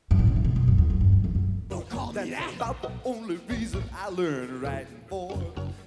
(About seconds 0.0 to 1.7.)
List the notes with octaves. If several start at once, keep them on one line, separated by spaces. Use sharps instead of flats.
F#2
A2
C#3
D3
B2
F#2
F#2
E2
F#2
G2
F#2
E2
F#2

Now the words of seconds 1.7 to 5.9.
Don't call me That's that. about the only reason I learned writing for.